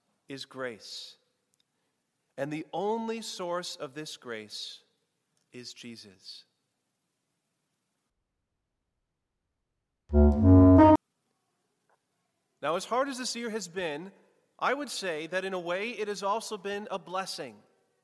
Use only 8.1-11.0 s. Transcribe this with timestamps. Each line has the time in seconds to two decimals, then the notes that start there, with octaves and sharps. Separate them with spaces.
10.12 D2
10.36 F#2
10.78 D#4